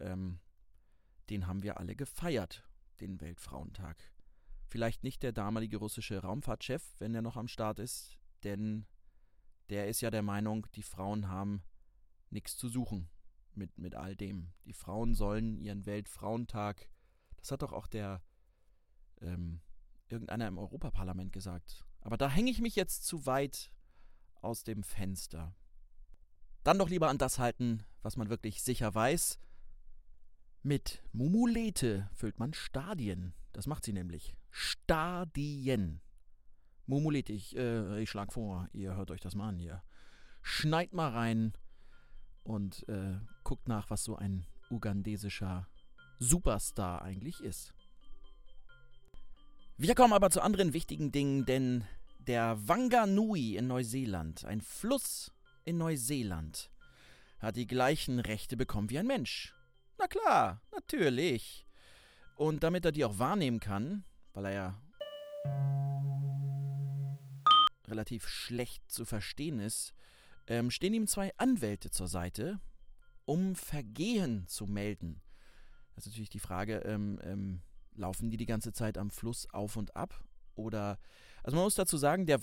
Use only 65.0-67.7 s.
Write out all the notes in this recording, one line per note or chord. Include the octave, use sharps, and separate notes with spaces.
D5
C#3
D#6 G7